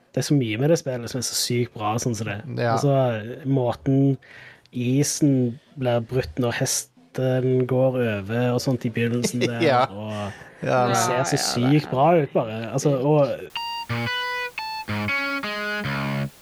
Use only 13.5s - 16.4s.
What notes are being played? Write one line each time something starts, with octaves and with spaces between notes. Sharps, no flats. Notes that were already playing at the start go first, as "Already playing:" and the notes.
A#5
A#2
B4
A5
G#2
C#4
G#3
C#2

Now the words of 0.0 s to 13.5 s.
Det er så mye med det spillet som er så sykt bra. sånn som det. Ja. Altså, måten isen blir brutt når hesten går over og sånt i begynnelsen der. Ja. og Ja, det ser så ja, sykt bra ut, bare. Altså, og